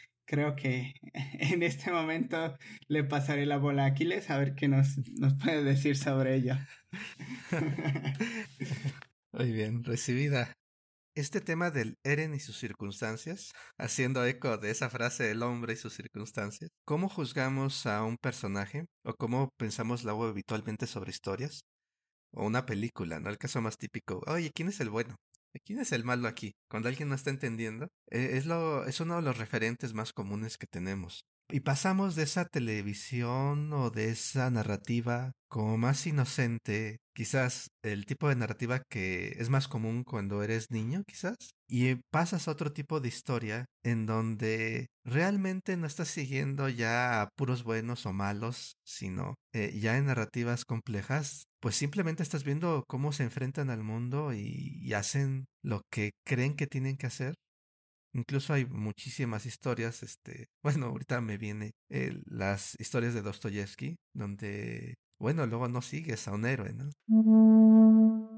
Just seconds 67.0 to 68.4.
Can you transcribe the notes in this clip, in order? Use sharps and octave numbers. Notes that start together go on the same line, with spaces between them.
A3
A3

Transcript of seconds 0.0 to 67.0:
Creo que en este momento le pasaré la bola a Aquiles a ver qué nos, nos puede decir sobre ello. Muy bien, recibida. Este tema del Eren y sus circunstancias, haciendo eco de esa frase del hombre y sus circunstancias, ¿cómo juzgamos a un personaje o cómo pensamos la web habitualmente sobre historias? O una película, ¿no? El caso más típico, oye, ¿quién es el bueno? ¿Quién es el malo aquí? Cuando alguien no está entendiendo, eh, es, lo, es uno de los referentes más comunes que tenemos. Y pasamos de esa televisión o de esa narrativa como más inocente, quizás el tipo de narrativa que es más común cuando eres niño, quizás, y pasas a otro tipo de historia en donde realmente no estás siguiendo ya a puros buenos o malos, sino eh, ya en narrativas complejas, pues simplemente estás viendo cómo se enfrentan al mundo y hacen lo que creen que tienen que hacer Incluso hay muchísimas historias, este, bueno, ahorita me viene las historias de Dostoyevsky, donde, bueno, luego no sigues a un héroe, ¿no?